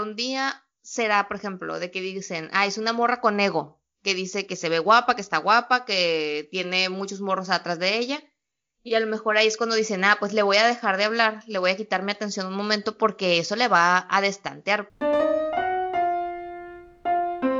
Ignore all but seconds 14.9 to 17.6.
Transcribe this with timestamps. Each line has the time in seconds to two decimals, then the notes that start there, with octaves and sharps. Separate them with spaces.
15.01 D4 D5
15.13 D5
15.20 D#4 D#5
15.53 F5
15.57 F#4 F#5
15.93 F4 F5
17.05 F4 F5
17.42 C4 C5